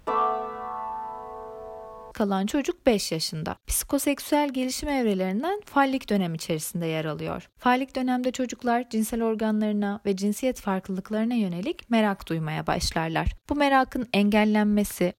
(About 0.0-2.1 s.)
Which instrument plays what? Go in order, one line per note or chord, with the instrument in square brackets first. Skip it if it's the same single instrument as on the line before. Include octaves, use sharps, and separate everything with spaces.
[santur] A3 B3 E5 D6